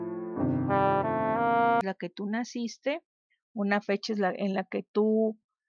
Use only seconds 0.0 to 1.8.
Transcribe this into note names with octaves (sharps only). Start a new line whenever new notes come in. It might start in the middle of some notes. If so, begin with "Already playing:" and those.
Already playing: A2 F3
G1 F2 C3 D#3
G3
A3
A#3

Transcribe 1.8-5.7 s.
la que tú naciste, una fecha es la en la que tú